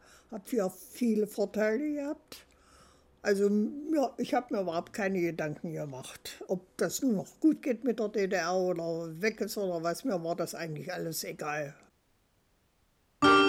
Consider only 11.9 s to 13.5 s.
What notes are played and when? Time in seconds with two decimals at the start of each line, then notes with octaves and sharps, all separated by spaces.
13.22 D4 G4 A#4 D6 F6